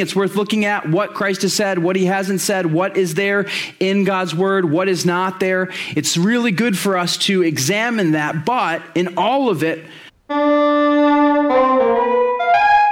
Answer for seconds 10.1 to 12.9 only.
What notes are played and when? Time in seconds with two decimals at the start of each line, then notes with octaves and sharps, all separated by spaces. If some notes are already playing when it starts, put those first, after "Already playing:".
10.30 D4
11.50 C4
11.79 A#3
11.96 B4
12.40 F5
12.54 G#5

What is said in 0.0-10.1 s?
It's worth looking at what Christ has said, what he hasn't said, what is there in God's word, what is not there. It's really good for us to examine that. But in all of it,